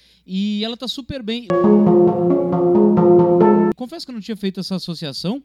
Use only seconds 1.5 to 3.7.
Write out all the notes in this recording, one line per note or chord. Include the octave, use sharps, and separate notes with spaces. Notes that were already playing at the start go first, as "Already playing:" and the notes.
Already playing: F3 C#5
G#3
F3
F3
C#4
F3
G#3
F3
F3
G#3 A4